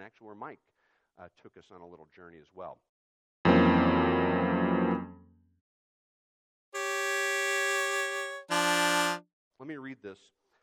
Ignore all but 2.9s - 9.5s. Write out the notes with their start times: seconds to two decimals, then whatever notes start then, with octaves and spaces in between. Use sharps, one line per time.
3.45 F2 E3 F#3 A#3 C4 C#4
6.75 G4 C#5
8.51 F3 D4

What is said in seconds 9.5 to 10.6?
Let me read this